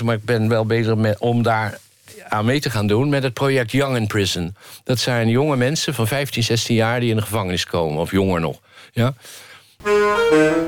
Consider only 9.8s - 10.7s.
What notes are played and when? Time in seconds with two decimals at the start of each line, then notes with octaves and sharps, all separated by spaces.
9.85 G#3
10.14 A#4
10.31 D#3
10.50 E3